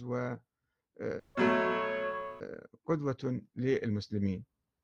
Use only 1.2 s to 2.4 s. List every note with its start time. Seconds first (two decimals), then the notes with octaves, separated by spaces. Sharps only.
1.37 B2 F#3 A3 C#5